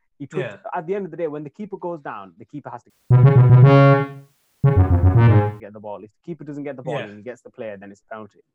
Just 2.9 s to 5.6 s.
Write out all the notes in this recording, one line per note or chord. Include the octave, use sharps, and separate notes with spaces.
B2
C#3
B2
B2
C#3
C#3
F#2
F2
F#2
A#2
G#2